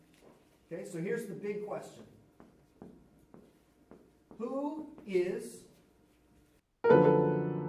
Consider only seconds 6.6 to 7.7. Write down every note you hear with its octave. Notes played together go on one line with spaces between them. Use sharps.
A#4
F#2 D3 F3 A4 B4
A4 B4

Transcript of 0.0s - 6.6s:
Okay, so here's the big question Who is,